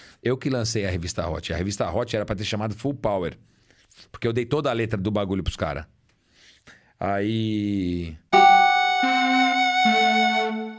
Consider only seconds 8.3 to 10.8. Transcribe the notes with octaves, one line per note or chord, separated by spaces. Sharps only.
G4 F#5
C4
A3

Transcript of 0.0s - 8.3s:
Eu que lancei a revista Hot. A revista Hot era para ter chamado Full Power. Porque eu dei toda a letra do bagulho pros caras. Aí.